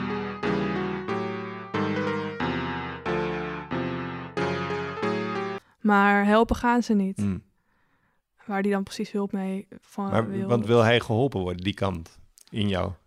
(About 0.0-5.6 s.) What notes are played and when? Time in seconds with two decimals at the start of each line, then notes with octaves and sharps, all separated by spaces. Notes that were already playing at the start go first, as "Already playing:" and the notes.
Already playing: E2 B2 G3
0.10 G#4
0.43 D#2 C#3 E3 G3 G#4
0.76 F#4
1.08 A2 F#3 G4
1.74 G#2 D#3 G3 A4
1.96 B4
2.07 A#4
2.40 E2 C3 F3
3.06 D2 D3 F3 A4
3.71 E2 C3 F3
4.37 F#2 C#3 F3 G#4
4.70 G#4
4.97 A4
5.02 A2 F#3 G#4
5.35 G4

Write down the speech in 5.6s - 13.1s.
Maar helpen gaan ze niet. Hm. Waar die dan precies hulp mee van Maar, wil. want wil hij geholpen worden, die kant, in jou?